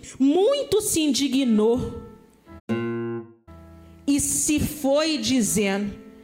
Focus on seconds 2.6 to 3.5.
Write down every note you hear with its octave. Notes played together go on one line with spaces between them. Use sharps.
A#2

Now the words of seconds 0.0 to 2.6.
muito se indignou